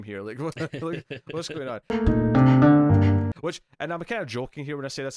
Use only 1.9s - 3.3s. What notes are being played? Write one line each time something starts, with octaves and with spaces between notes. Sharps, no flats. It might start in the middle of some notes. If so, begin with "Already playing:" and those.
Already playing: A3 A#3
A#2 D#4
C3 D4
D3 D4
G2 A#3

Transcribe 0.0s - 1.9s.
here? Like, what, like what's going on?